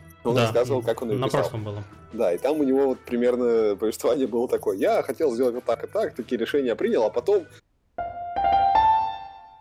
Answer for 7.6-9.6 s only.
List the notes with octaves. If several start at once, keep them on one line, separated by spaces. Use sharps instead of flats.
F5
G5
F5
G5
A5